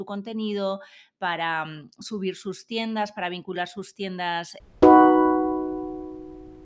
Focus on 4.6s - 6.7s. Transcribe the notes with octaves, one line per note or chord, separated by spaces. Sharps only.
D#4 F#4 B4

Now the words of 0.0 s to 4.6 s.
contenido, para mm, subir sus tiendas, para vincular sus tiendas